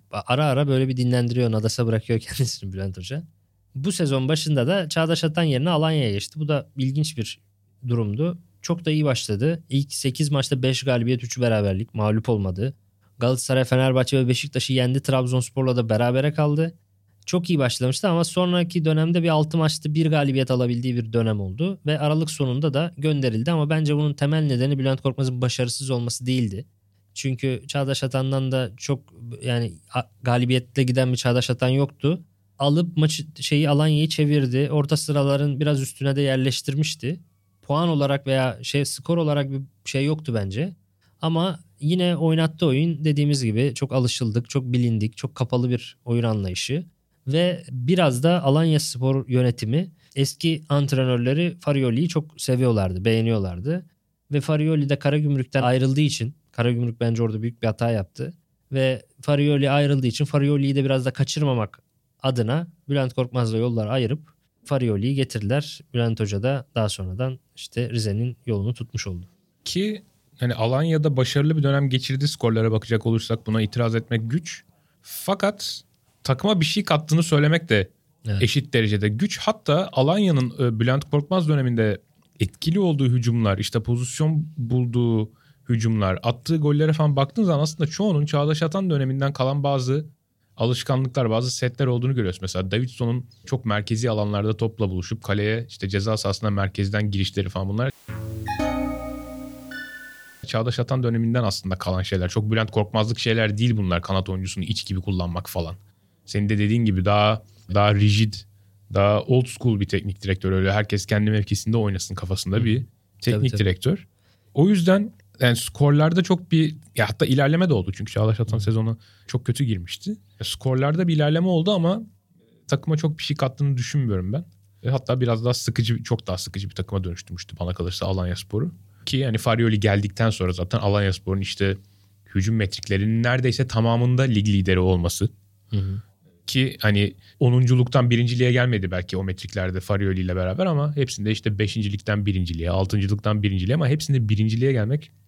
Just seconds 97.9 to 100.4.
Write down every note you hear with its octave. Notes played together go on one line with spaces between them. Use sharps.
F2 A2
G#5 A6 A#6
A#1 C4 D4 D#5 D#6 C#7
F#6 A6